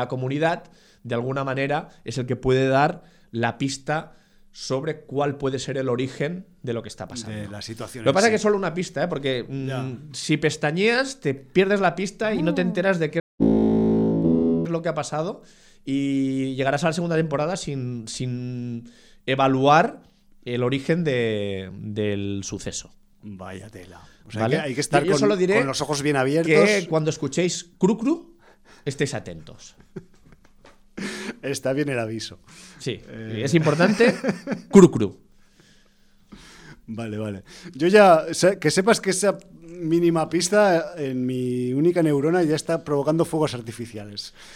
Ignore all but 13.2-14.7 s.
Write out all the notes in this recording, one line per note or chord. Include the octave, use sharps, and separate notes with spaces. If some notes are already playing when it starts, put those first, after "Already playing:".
A1
E2